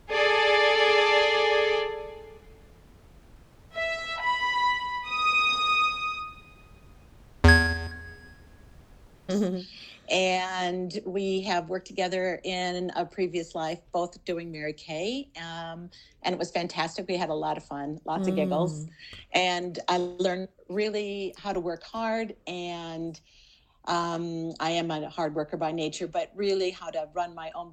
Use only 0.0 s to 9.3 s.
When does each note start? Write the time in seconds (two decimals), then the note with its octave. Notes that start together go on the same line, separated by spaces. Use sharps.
0.10 G#4 A4 D5
3.75 E5
4.21 B5
5.08 D#6
7.44 E2 G#6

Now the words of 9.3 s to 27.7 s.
Mm-hmm. And we have worked together in a previous life, both doing Mary Kay. Um, and it was fantastic. We had a lot of fun, lots mm. of giggles. Mm. And I learned really how to work hard and um, I am a hard worker by nature, but really how to run my own